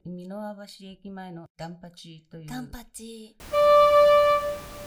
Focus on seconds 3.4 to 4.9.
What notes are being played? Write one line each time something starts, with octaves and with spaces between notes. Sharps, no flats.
D5